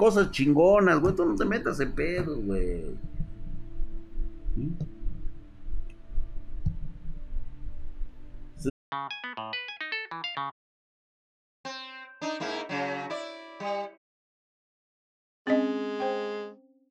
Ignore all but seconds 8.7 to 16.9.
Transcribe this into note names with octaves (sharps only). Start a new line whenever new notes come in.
C#3
G#5
B3
A2
B4
G#5
D#4
A4
E3
F5
C#3
C4
D4 D#4
G#2 A#3 E4
C#3 F#3
E4 D5
G3
G#3 C4 C#4 D#5
C5 G5